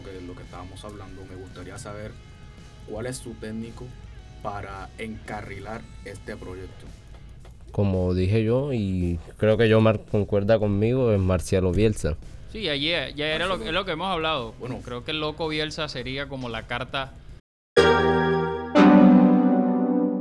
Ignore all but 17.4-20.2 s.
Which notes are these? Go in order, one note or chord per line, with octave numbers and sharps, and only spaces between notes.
E2 G4 A#4 G#6
F#3 G3 B3 C4 D4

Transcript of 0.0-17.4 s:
que, lo que estábamos hablando, me gustaría saber cuál es su técnico para encarrilar este proyecto. Como dije yo, y creo que Yomar concuerda conmigo, es Marcialo Bielsa. Sí, ayer ya era lo, es lo que hemos hablado. Bueno, creo que el loco Bielsa sería como la carta